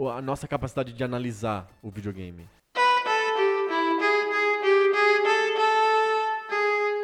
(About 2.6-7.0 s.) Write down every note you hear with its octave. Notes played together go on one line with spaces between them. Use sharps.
B4
A4
G4
E4
G#4
G#4
G4
G#4
A4
A4
G#4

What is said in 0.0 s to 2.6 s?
a nossa capacidade de analisar o videogame.